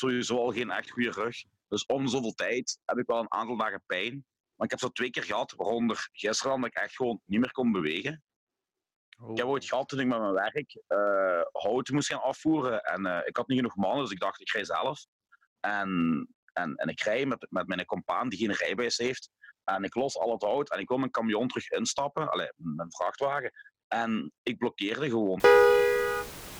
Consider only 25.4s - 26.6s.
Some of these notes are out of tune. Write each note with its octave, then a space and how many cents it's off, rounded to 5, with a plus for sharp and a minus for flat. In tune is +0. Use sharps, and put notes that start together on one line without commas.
G#4 -20 B4 -35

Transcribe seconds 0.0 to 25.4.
sowieso al geen echt goede rug. Dus om zoveel tijd heb ik wel een aantal dagen pijn. Maar ik heb zo twee keer gehad, waaronder gisteren, dat ik echt gewoon niet meer kon bewegen. Ik heb ooit gehad toen ik met mijn werk eh hout moest gaan afvoeren. En ik had niet genoeg mannen, dus ik dacht, ik rij zelf. En, en, en ik rij met, met mijn compaan die geen rijbewijs heeft. En ik los al het hout en ik wil mijn camion terug instappen, allee, mijn vrachtwagen. En ik blokkeerde gewoon.